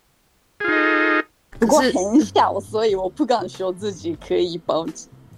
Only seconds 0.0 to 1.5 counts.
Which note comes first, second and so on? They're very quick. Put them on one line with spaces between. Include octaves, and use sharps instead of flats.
G#4 F4 D#4 D#5 A4